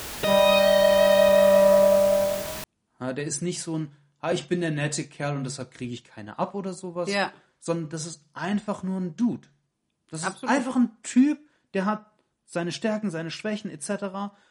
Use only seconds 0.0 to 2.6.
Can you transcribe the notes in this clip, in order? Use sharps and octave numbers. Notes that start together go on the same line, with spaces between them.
G3 D#5